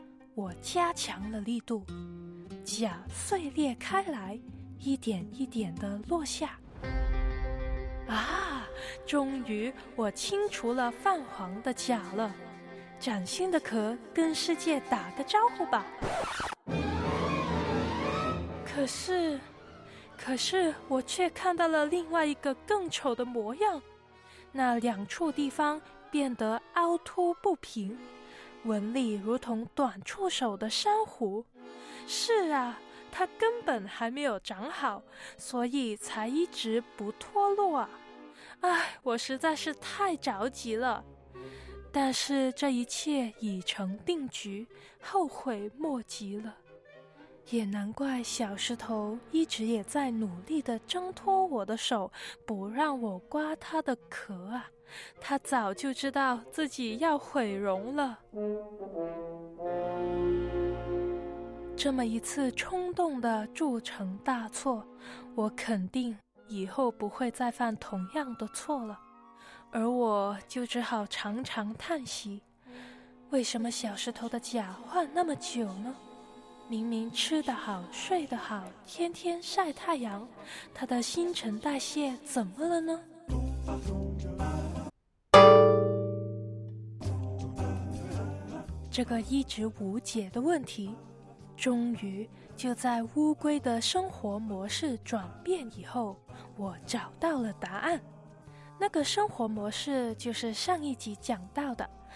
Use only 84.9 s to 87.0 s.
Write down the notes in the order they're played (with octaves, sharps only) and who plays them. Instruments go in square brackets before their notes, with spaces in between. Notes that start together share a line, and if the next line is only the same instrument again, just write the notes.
[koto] A2 G3 G#4 [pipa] D5